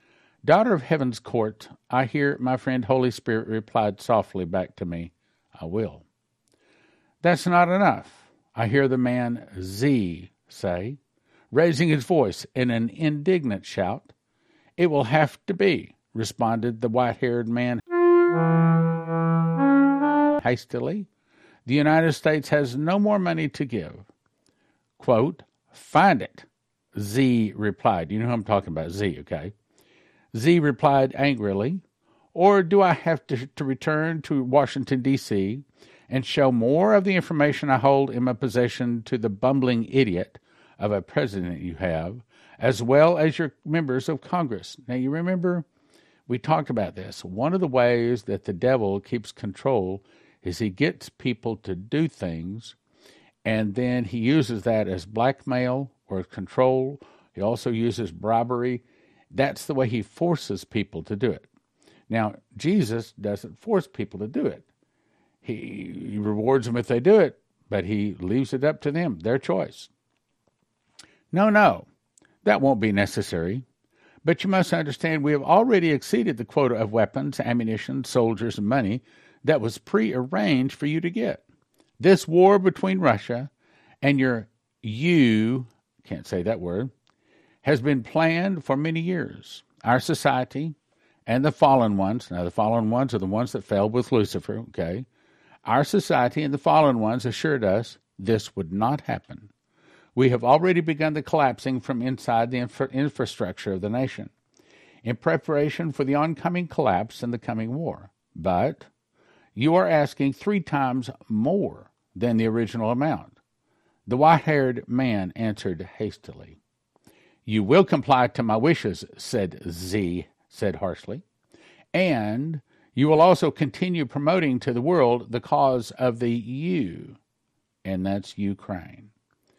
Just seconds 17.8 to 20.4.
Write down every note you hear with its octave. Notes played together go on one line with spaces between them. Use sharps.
F4
E3
E3
C#4
D4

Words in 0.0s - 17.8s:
Daughter of Heaven's court, I hear my friend Holy Spirit replied softly back to me, I will. That's not enough, I hear the man Z say, raising his voice in an indignant shout. It will have to be, responded the white haired man